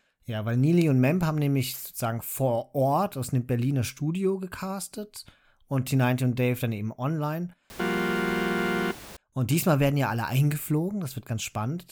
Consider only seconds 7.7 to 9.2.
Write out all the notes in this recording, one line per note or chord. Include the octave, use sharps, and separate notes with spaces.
F3 G3 A#3 F4 F#4